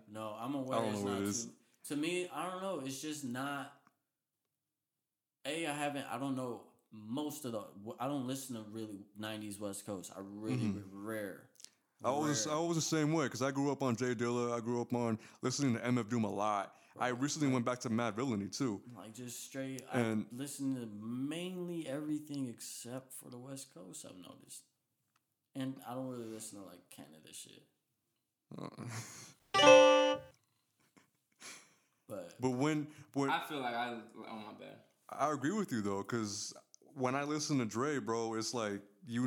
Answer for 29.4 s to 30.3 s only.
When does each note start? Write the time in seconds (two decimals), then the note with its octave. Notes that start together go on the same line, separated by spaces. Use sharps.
29.55 G4
29.58 D5
29.62 D4
29.66 C5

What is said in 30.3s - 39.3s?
but But when when I feel like I. Oh my bad. I agree with you though, because when I listen to Dre, bro, it's like you